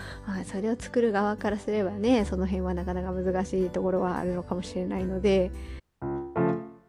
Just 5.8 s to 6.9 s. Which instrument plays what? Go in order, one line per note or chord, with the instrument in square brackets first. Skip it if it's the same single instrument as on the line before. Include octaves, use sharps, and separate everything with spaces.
[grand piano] C#2
C#3 F3 A3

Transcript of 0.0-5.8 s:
あそれを作る側からすればね、その辺はなかなか難しいところはあるのかもしれないので、